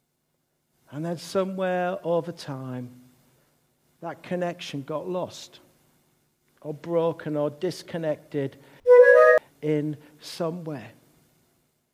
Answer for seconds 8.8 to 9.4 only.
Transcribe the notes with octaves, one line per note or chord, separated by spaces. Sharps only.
B4
C#5
D#5